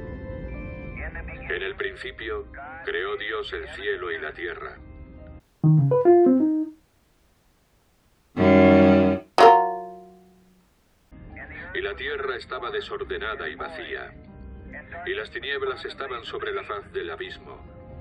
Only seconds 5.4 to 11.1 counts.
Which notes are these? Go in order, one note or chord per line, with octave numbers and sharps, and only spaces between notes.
D#3
C#3
B4
F4
C4
D#4
F#2 D#3 G3
F#3 F4 A#4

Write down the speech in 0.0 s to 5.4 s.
En el principio creó Dios el cielo y la tierra.